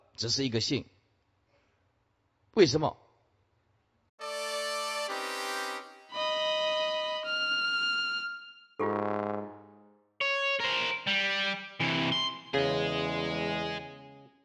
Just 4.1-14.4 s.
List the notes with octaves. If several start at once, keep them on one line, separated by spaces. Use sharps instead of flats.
A3 A4 D5
C4 C#4 D#4 G4 B4
D#5 B5
F6
G#2 F4 G4 A4
C#5
A#4 C5
G3
C3 E3
C6
E2 C#3 G#4 D#5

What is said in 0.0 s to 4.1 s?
只是一个性。为什么